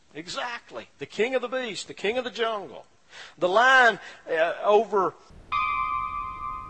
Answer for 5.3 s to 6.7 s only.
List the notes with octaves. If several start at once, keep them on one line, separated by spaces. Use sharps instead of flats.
C6 D6 D#6